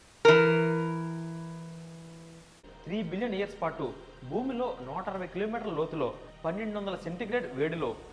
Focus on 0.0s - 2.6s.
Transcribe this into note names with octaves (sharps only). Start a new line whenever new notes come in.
E3 A#4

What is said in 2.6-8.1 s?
త్రీ బిలియన్ ఇయర్స్ పాటు భూమిలో నూట అరవై కిలోమీటర్ల లోతులో పన్నెండు వందల సెంటీగ్రేడ్ వేడిలో